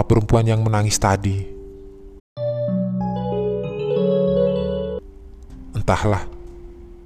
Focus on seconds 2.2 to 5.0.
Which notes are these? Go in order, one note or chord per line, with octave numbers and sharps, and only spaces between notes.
B2 D5
F#3
B1 G#5
B4
B1 G#4
D3 G#4
A4
B4
F#3 C#5
C#5
D2 C#5
B4
A4
D2 B4